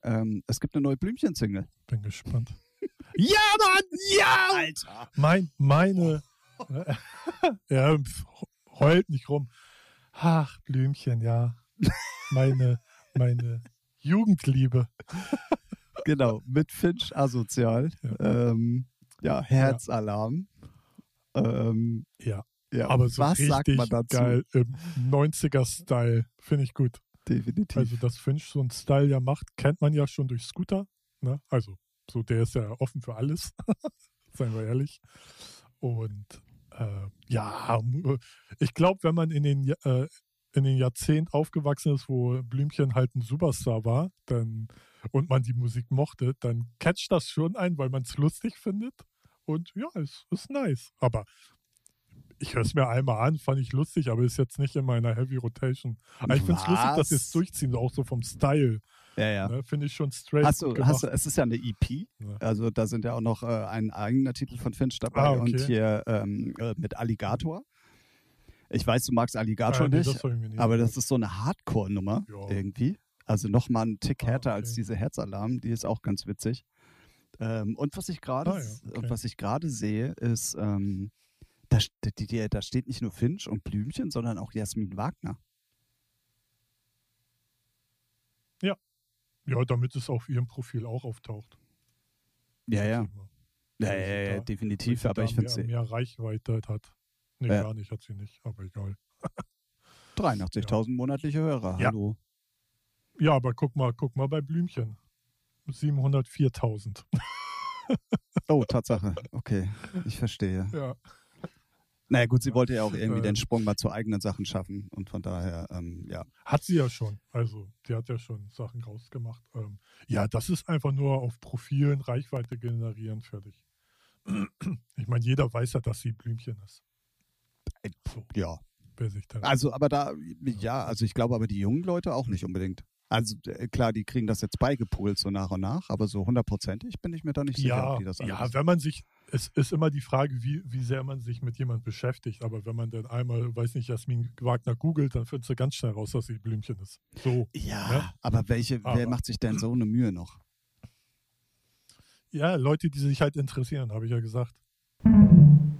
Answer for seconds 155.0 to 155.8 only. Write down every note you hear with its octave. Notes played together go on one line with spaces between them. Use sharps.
A3
G#3
D#3
F3
D3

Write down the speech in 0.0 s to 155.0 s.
Ähm, es gibt eine neue Blümchen-Single. Bin gespannt. Ja, Mann! Ja! Alter! Mein, meine, ja, pf, heult nicht rum. Ach, Blümchen, ja. Meine, meine Jugendliebe. Genau, mit Finch asozial. Ja. Ähm, ja, Herzalarm. Ähm, Ja, ja, aber so was sagt richtig man dazu? geil im 90er-Style. Finde ich gut. Definitiv. Also, dass Finch so einen Style ja macht, kennt man ja schon durch Scooter. Ne? Also, so der ist ja offen für alles. Seien wir ehrlich. Und äh, ja, ich glaube, wenn man in den äh, in den Jahrzehnt aufgewachsen ist, wo Blümchen halt ein Superstar war, dann und man die Musik mochte, dann catcht das schon ein, weil man es lustig findet. Und ja, es ist nice. Aber ich höre es mir einmal an, fand ich lustig, aber ist jetzt nicht in meiner Heavy Rotation. Aber ich finde es lustig, dass sie es durchziehen, auch so vom Style. Ja, ja. Ne, finde ich schon straight. Hast du, hast du, es ist ja eine EP. Ja. Also da sind ja auch noch äh, ein eigener Titel von Finch dabei Ah, okay. und hier ähm, äh, mit Alligator. Ich weiß, du magst Alligator Ah, nee, nicht, das mir nicht aber das ist so eine Hardcore-Nummer Ja. irgendwie. Also nochmal einen Tick Ah, härter okay. als diese Herzalarm, die ist auch ganz witzig. Ähm, und was ich gerade Ah, ja, okay. und was ich gerade sehe, ist, ähm, da, die, die, da steht nicht nur Finch und Blümchen, sondern auch Jasmin Wagner. Ja, damit es auf ihrem Profil auch auftaucht. Ja, ja. Ja, ja, ja, definitiv. Aber ich finde mehr, mehr Reichweite hat. Nee, Ja. gar nicht, hat sie nicht, aber egal. 83.000 monatliche Hörer. Ja. Hallo. Ja, aber guck mal, guck mal bei Blümchen. 704.000. Oh, Tatsache. Okay, ich verstehe. Ja. Naja gut, sie wollte ja auch irgendwie Äh. den Sprung mal zu eigenen Sachen schaffen und von daher, ähm, ja. Hat sie ja schon. Also, die hat ja schon Sachen rausgemacht. Ähm, ja, das ist einfach nur auf Profilen Reichweite generieren, fertig. Ich meine, jeder weiß ja, dass sie Blümchen ist. So, Ja. wer. Also, aber da, ja, also ich glaube aber die jungen Leute auch nicht unbedingt. Also klar, die kriegen das jetzt beigepoolt so nach und nach, aber so hundertprozentig bin ich mir da nicht sicher, ja, ob die das ja, alles. wenn man sich, es ist immer die Frage, wie, wie sehr man sich mit jemand beschäftigt. Aber wenn man dann einmal, weiß nicht, Jasmin Wagner googelt, dann findest du ganz schnell raus, dass sie Blümchen ist. So. Ja, Ja. aber welche, wer Aber- macht sich denn so eine Mühe noch? Ja, Leute, die sich halt interessieren, habe ich ja gesagt.